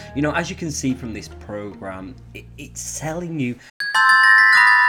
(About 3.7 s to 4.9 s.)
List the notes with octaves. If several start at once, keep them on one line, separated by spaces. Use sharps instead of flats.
G#6
A5 C6 E6 G6 A6
A6
A#6
B6
B5 D#6 F#6 A#6
A6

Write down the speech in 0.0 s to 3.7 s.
You know, as you can see from this program, it, it's telling you